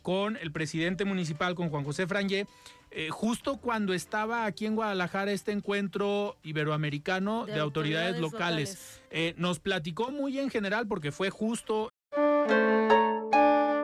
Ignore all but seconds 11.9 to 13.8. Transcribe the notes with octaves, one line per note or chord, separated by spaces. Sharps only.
D4
A3 C#4 C5
A4 C#5 A#5
D4 G#5